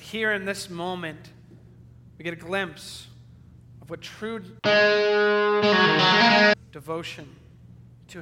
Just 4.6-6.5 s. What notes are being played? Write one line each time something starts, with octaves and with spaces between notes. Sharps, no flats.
G#3
G#3
F#3
D#3
F#3
G#3
A#3
G#3